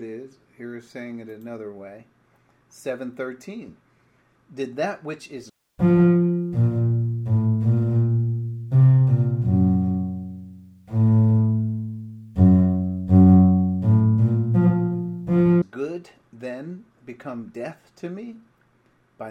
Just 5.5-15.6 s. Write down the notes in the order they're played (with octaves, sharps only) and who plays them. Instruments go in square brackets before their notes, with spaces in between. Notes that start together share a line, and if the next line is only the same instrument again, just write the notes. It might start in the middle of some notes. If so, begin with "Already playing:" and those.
[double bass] F3
A#2
A2
A#2
C3
A#2
F#2
A2
F#2
F#2
A2
A#2
F3
F3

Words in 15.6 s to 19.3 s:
good then become death to me? By